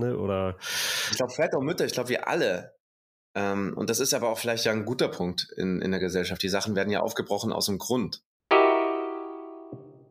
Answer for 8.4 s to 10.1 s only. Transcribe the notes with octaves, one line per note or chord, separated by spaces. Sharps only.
E4 F#4 G4 A#4 D#5 E5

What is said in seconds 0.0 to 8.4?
Oder? Ich glaube, Väter und Mütter, ich glaube, wir alle. Ähm, und das ist aber auch vielleicht ja ein guter Punkt in, in der Gesellschaft. Die Sachen werden ja aufgebrochen aus dem Grund.